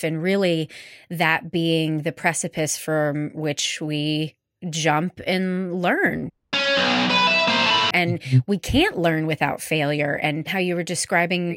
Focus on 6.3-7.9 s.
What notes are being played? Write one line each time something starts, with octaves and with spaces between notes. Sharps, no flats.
C#4
B1
B4
E5
A#3 C5
A3 B5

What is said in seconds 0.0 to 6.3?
and really that being the precipice from which we jump and learn.